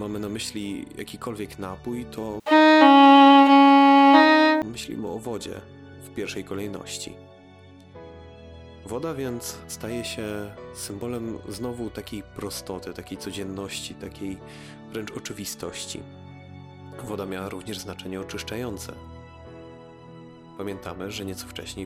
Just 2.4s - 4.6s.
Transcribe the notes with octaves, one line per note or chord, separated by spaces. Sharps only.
D#4
C#4
C#4
D#4